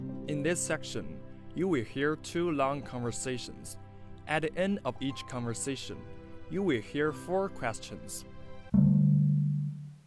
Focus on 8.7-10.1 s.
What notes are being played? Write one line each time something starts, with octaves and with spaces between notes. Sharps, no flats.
D3 F#3 G3 A3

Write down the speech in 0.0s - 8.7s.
In this section, you will hear two long conversations. At the end of each conversation, you will hear four questions.